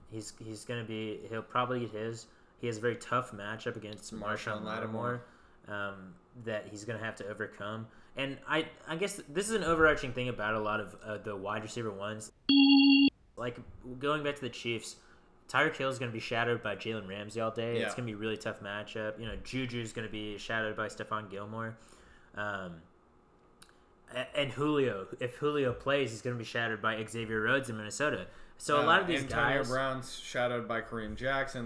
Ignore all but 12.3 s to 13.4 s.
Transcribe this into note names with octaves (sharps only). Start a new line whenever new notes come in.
C#4